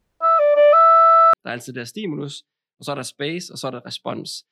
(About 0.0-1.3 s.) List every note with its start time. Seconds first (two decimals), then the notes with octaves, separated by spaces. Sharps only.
0.23 E5
0.39 D5
0.56 D5
0.73 E5